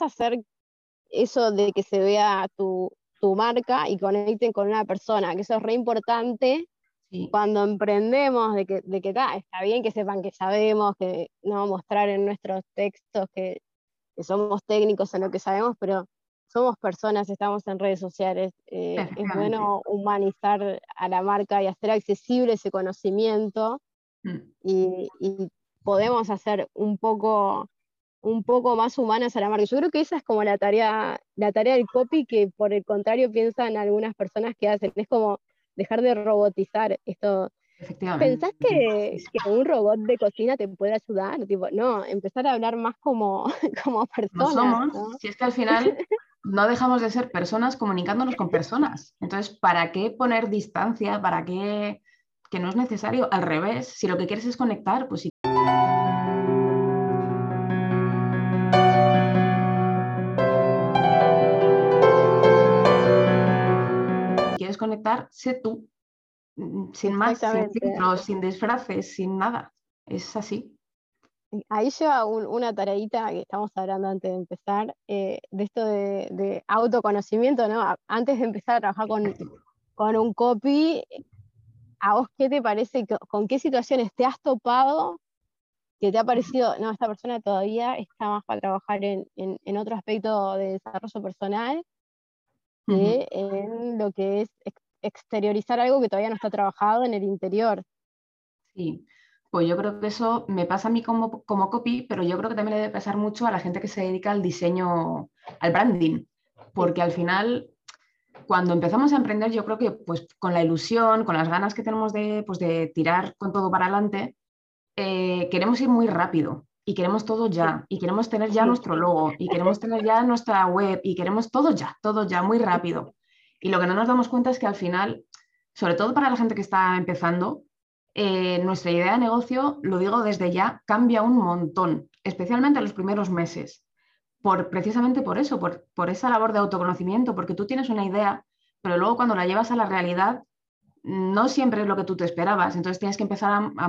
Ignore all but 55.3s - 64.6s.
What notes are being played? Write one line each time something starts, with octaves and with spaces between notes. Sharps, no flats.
C3 A5
B5
C3 F#5 A5
F#3
F#3
C3
C3
F#3
F#3
B2
B2
F#3
F#3
B2
B2
F#3
F#3
B2 D5 F#5
B2
F#3
F#3
B2
B2
F#3
F#3
C3 C5 E5
C3
E3
G5
E3 F#5
E5
C3 B4 D5
C3
E3 G4 B4
E3
B4
B2 A4 C5
B2
F#3 A4 C5
F#3
B2 B4 D5
B2
F#3
F#3
B2
B2
F#3
F#3
D5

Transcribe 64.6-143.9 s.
quieres conectar, sé tú, mm, sin más, sin filtros, sin disfraces, sin nada. Es así. Ahí lleva una tareita que estamos hablando antes de empezar, eh, de esto de, autoconocimiento, ¿no? Antes de empezar a trabajar con, con un copy, ¿a vos qué te parece? ¿Con qué situaciones te has topado que te ha parecido, no, esta persona todavía está más para trabajar en, otro aspecto de desarrollo personal que en lo que es exteriorizar algo que todavía no está trabajado en el interior. Sí, pues yo creo que eso me pasa a mí como, como copy, pero yo creo que también le debe pasar mucho a la gente que se dedica al diseño, al branding, porque al final cuando empezamos a emprender, yo creo que pues con la ilusión, con las ganas que tenemos de, pues, de tirar con todo para adelante, eh, queremos ir muy rápido y queremos todo ya, y queremos tener ya nuestro logo, y queremos tener ya nuestra web, y queremos todo ya, todo ya, muy rápido. Y lo que no nos damos cuenta es que al final, sobre todo para la gente que está empezando, eh, nuestra idea de negocio, lo digo desde ya, cambia un montón, especialmente en los primeros meses. Por, precisamente por eso, por, por esa labor de autoconocimiento, porque tú tienes una idea, pero luego cuando la llevas a la realidad, no siempre es lo que tú te esperabas. Entonces tienes que empezar a,